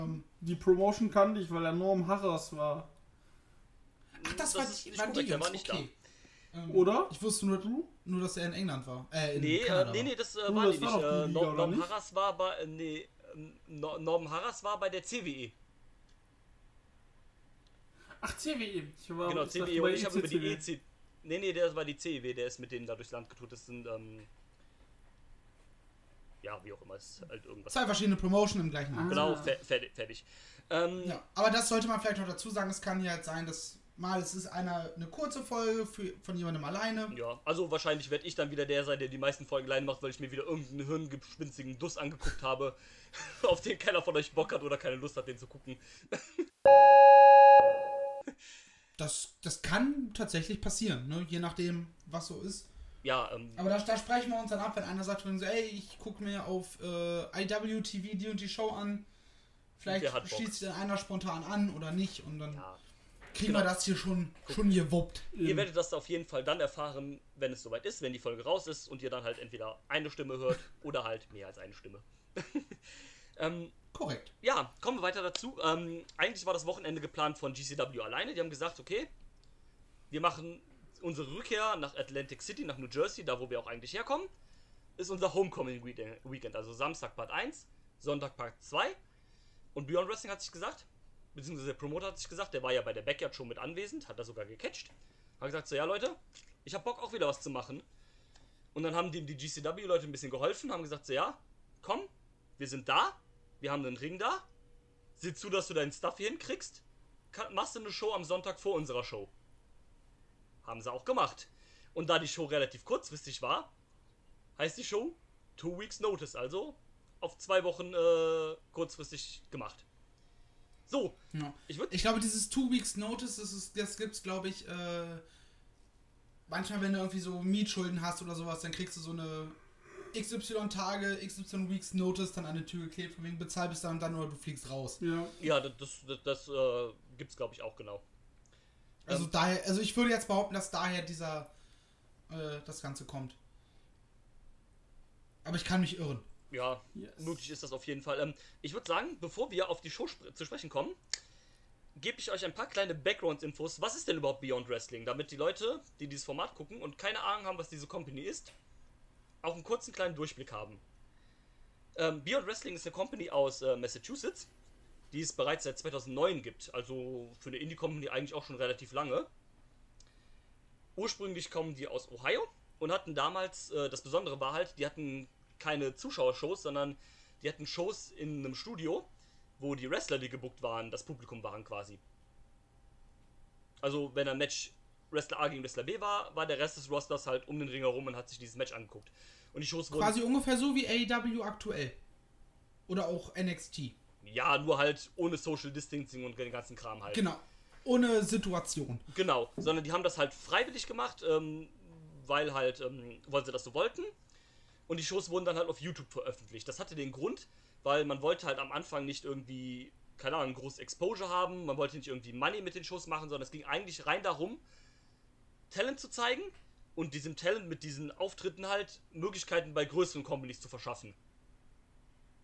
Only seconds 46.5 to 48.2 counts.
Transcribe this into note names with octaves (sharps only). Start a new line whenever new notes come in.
C#5 G#5